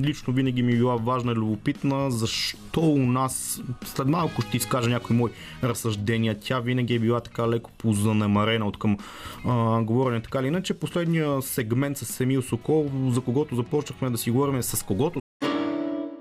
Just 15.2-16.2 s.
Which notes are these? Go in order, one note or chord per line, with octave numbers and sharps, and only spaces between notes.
C#4 D4 E4 A#4 B4 C#5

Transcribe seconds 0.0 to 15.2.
лично винаги ми е била важна и любопитна. Защо у нас, след малко ще изкажа някои мои разсъждения, тя винаги е била така леко позанемарена от към а, говорене. Така или иначе, последния сегмент с Емил Сокол, за когото започнахме да си говорим, с когото